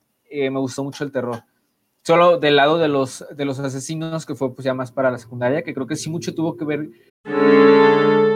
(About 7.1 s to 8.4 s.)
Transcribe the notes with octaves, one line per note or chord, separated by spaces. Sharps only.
D3 G#3 C#4 A4